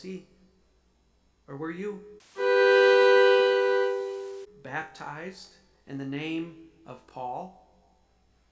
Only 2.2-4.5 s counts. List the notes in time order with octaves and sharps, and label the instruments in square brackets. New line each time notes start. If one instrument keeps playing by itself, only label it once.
[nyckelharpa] G4 B4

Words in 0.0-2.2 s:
he? Or were you